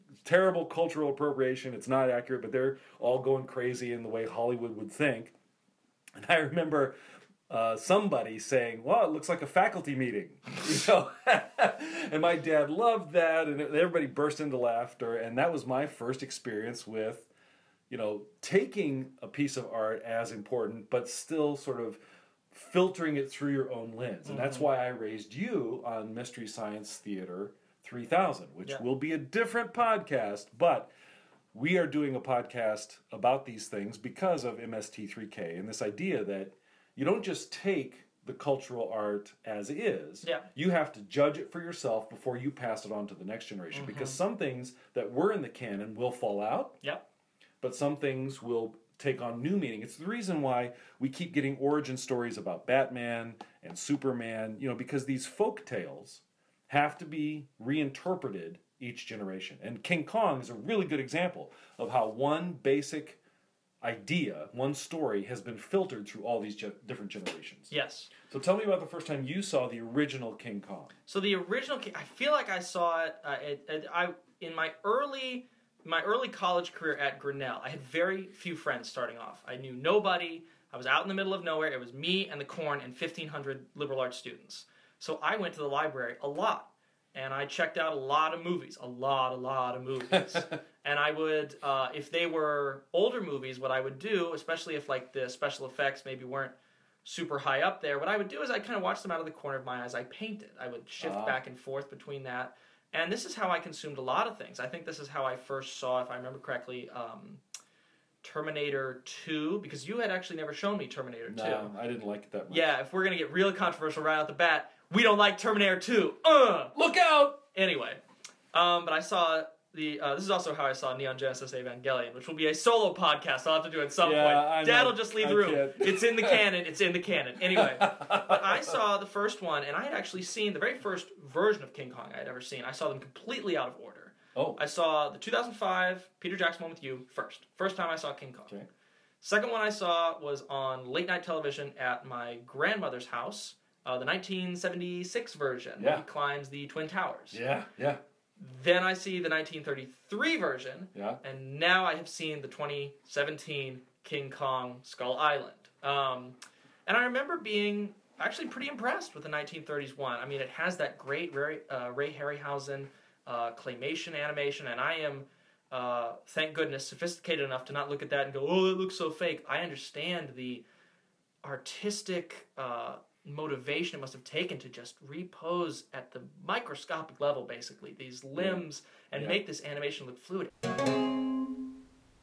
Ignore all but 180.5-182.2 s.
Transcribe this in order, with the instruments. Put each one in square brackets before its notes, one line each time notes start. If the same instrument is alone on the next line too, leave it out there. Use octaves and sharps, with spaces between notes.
[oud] F#3 A#3
C#4
G#3 C4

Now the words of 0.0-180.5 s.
terrible cultural appropriation. It's not accurate but they're all going crazy in the way hollywood would think. And I remember uh, somebody saying, "Well, it looks like a faculty meeting," you know. and my dad loved that, and everybody burst into laughter. And that was my first experience with, you know, taking a piece of art as important, but still sort of filtering it through your own lens. And that's why I raised you on Mystery Science Theater 3000, which Yeah. will be a different podcast, but we are doing a podcast about these things because of MST3K and this idea that you don't just take the cultural art as is. Yeah. You have to judge it for yourself before you pass it on to the next generation mm-hmm. because some things that were in the canon will fall out, Yep. but some things will take on new meaning. It's the reason why we keep getting origin stories about Batman and Superman, you know, because these folk tales have to be reinterpreted each generation. And King Kong is a really good example of how one basic idea, one story has been filtered through all these ge- different generations. Yes. So tell me about the first time you saw the original King Kong. So the original, Ki- I feel like I saw it. Uh, it, it I in my early my early college career at Grinnell. I had very few friends starting off. I knew nobody. I was out in the middle of nowhere. It was me and the corn and fifteen hundred liberal arts students. So I went to the library a lot, and I checked out a lot of movies, a lot, a lot of movies. and I would, uh, if they were older movies, what I would do, especially if like the special effects maybe weren't super high up there, what I would do is I'd kind of watch them out of the corner of my eyes. I painted. I would shift Ah. back and forth between that. And this is how I consumed a lot of things. I think this is how I first saw, if I remember correctly, um, Terminator 2, because you had actually never shown me Terminator 2. No, I didn't like it that much. Yeah, if we're going to get really controversial right out the bat, we don't like Terminator 2. Uh! Look out! Anyway, um, but I saw the. Uh, this is also how I saw Neon Genesis Evangelion, which will be a solo podcast. I'll have to do at some Yeah, point. I know. Dad will just leave the room. It's in the canon. It's in the canon. Anyway, but I saw the first one, and I had actually seen the very first version of King Kong I had ever seen. I saw them completely out of order. Oh, I saw the 2005 Peter Jackson one with you first. First time I saw King Kong. okay. Second one I saw was on late night television at my grandmother's house uh, the 1976 version. Yeah. Where he climbs the Twin Towers. Yeah, yeah, Then I see the 1933 version, yeah. and now I have seen the 2017 King Kong Skull Island. Um, and I remember being actually pretty impressed with the 1930s one. I mean, it has that great Ray, uh, Ray Harryhausen uh, claymation animation, and I am, uh, thank goodness, sophisticated enough to not look at that and go, "Oh, it looks so fake." I understand the artistic uh, motivation it must have taken to just repose at the microscopic level, basically these limbs, and Yeah. make this animation look fluid.